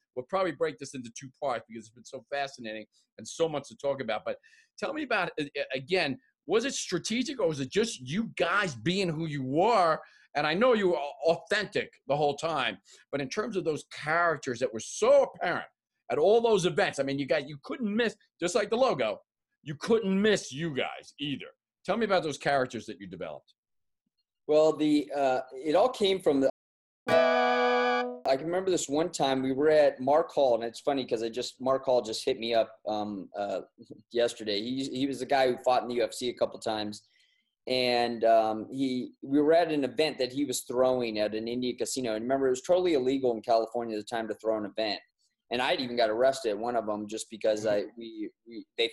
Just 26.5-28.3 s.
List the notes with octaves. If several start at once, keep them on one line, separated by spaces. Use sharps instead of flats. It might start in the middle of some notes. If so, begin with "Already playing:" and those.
B3 B4 D#5 E5 F#5 G#5 D6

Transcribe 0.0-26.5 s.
We'll probably break this into two parts because it's been so fascinating and so much to talk about. But tell me about again was it strategic or was it just you guys being who you were? And I know you were authentic the whole time, but in terms of those characters that were so apparent at all those events, I mean, you guys, you couldn't miss, just like the logo, you couldn't miss you guys either. Tell me about those characters that you developed. Well, the uh, it all came from the.